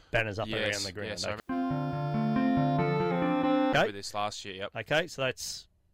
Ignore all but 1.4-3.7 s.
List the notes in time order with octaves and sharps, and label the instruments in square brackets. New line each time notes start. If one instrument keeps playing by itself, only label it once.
[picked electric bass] C4 [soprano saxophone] F4
[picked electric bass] D3
D3
A3
C4
D3
[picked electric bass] F3 [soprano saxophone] A4
[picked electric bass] F3
[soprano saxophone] C4
[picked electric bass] D4
[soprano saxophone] C4 [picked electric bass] D4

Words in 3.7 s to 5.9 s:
remember this last year. Yep. Okay, so that's